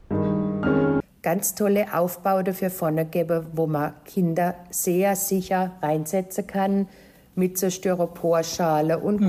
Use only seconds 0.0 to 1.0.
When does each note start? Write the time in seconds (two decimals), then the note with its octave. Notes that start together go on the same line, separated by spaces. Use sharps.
0.11 G2 D#3 G#3 D#4
0.63 F2 D#3 G#3 C#4 F6